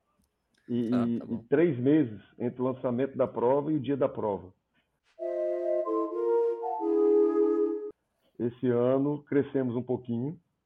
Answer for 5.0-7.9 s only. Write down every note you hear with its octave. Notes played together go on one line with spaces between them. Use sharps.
F4 C5 D#5 E5
E4 A4 C6
F4 A#4
F5 F#5 A5
D4 E4 G#4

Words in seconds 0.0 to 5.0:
e, Ah, tá bom. e três meses entre o lançamento da prova e o dia da prova.